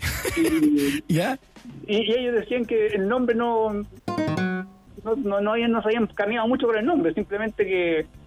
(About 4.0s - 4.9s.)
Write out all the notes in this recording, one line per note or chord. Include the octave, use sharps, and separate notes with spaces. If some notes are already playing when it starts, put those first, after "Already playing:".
F4
D#4
D#3
F#3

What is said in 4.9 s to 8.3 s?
no, no, no, habían- no se habían carneado mucho con el nombre, simplemente que